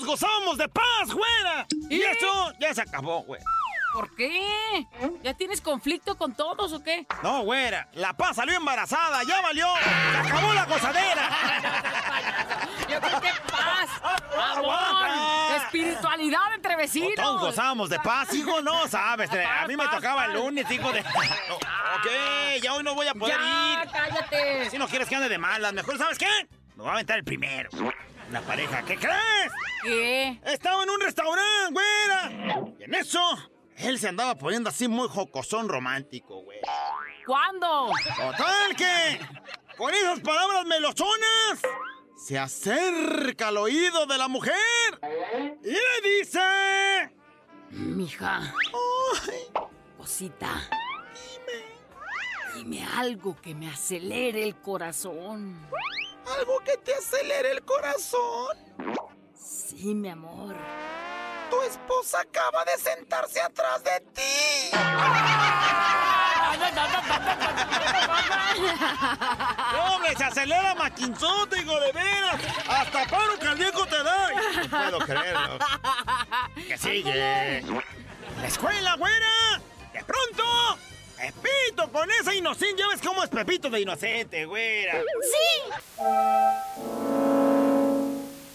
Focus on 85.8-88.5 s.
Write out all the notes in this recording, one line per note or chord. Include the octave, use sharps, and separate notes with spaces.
A3 E5 G5
A#2 E3 A3 B3 C#4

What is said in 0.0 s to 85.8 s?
gozábamos de paz, güera. Y ¿Y? eso ya se acabó, güey. ¿Por qué? ¿Ya tienes conflicto con todos o qué? No, güera, la paz salió embarazada, ya valió. Se acabó la gozadera. Yo creo que paz, amor, espiritualidad entre vecinos. Todos gozábamos de paz, hijo, no sabes. A mí me Paz, tocaba el lunes, hijo de. Ok, ya hoy no voy a poder Ya, ir. cállate. Si no quieres que ande de malas, mejor, ¿sabes qué? Me voy a aventar el primero. La pareja, ¿qué crees? ¿Qué? Estaba en un restaurante, güera. eso, él se andaba poniendo así muy jocosón romántico, güey. ¿Cuándo? Total que, con esas palabras melosonas, se acerca al oído de la mujer y le dice... Mija, Ay, cosita. Dime. Dime algo que me acelere el corazón. Algo que te acelere el corazón. Sí, mi amor. Tu esposa acaba de sentarse atrás de ti. ¡Hombre, se acelera maquinzote, hijo de veras! ¡Hasta paro cardíaco te da! No puedo creerlo. ¿Qué sigue? ¡La escuela, güera! ¡De pronto! ¡Pepito con esa inocencia! ¿Ya ves cómo es Pepito de inocente, güera? Sí,